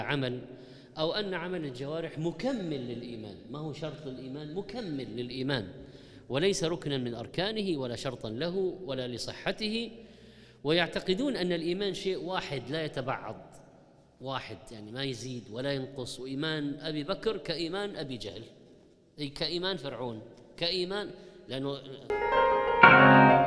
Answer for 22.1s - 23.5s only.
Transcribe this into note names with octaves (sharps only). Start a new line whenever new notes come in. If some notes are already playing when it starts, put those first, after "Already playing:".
Already playing: G#4 A#4
A#4
C5
A#4
G#4
A#4
C#3 G#3 C4 F#4 A#4 C5
C#5
D#5
F5